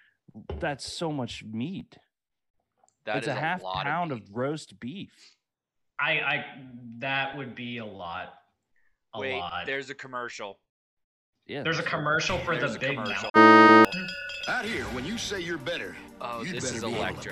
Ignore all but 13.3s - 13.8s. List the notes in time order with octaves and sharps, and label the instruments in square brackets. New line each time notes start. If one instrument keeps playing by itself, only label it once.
[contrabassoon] A2 [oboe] D#4
[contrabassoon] A2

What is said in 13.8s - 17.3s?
mountain. Out here, when you say you're better, Oh, you'd this better is be able to